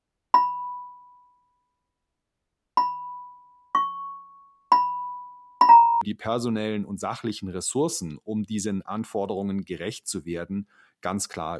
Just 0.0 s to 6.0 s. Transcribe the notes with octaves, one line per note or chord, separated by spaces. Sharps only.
B5
B5
C#6
B5
B5
A#5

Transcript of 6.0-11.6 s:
die personellen und sachlichen Ressourcen, um diesen Anforderungen gerecht zu werden, ganz klar